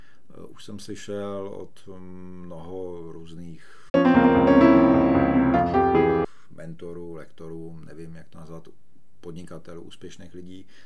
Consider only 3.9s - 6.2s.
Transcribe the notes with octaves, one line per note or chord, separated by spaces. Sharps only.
F3 C#4
C4
C#2 A#3
A#3
C#2
C#4
C3
E4
F3
C#2
C#2
C3
F2 F4
F2 G4
E3 G#4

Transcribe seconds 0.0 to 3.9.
Eh, už jsem slyšel od mnoho různých